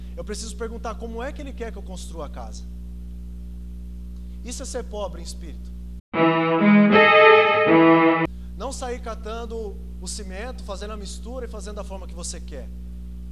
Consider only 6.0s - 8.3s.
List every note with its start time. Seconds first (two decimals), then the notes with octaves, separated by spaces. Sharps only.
6.16 E3
6.61 G#3
6.90 G#4 A4 D#5
7.69 E3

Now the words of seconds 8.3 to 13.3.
Não sair catando o cimento, fazendo a mistura e fazendo da forma que você quer.